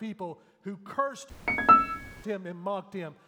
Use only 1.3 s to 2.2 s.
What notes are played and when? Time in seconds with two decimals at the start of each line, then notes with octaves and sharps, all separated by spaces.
1.48 C#7
1.58 G#6
1.69 E6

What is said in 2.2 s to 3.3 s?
him and mocked him,